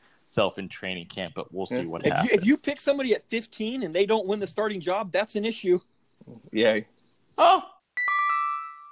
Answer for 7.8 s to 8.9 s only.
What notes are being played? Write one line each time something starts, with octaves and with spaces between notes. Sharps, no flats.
B6
D6
D6
E6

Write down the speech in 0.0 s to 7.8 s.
himself in training camp, but we'll see what if happens. You, if you pick somebody at 15 and they don't win the starting job, that's an issue. Yeah. Oh,